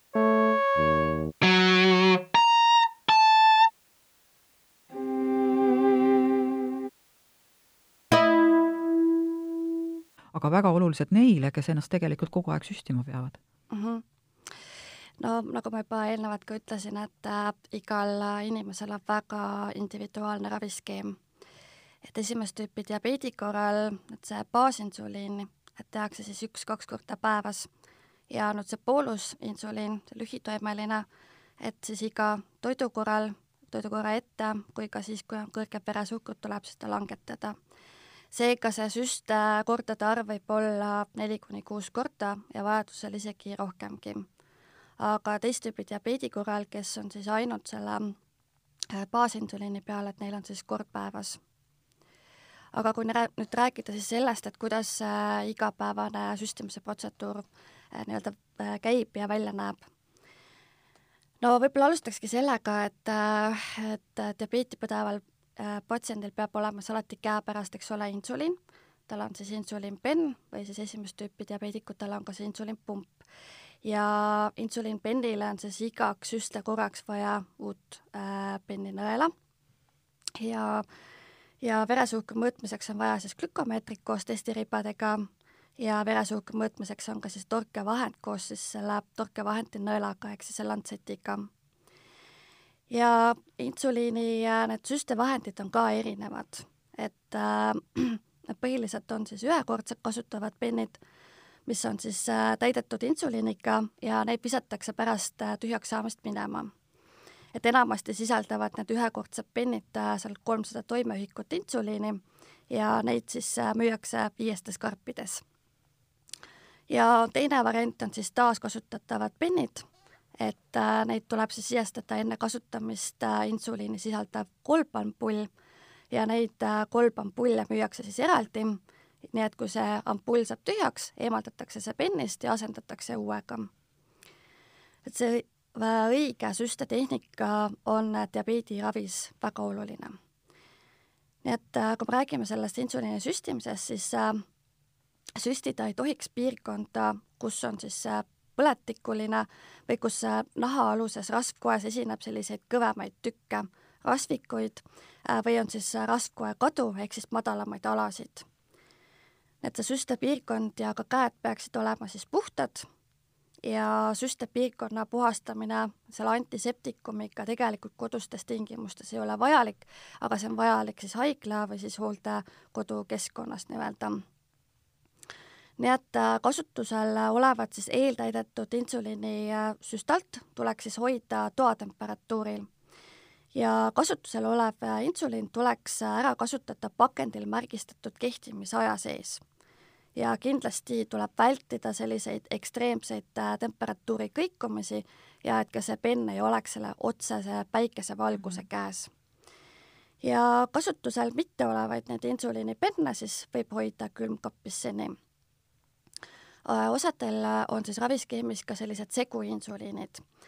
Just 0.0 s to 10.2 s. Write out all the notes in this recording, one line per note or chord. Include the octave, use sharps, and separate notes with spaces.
A3 C#5
D#2
F#3
A#5
A5
C4 G4
E4 D#5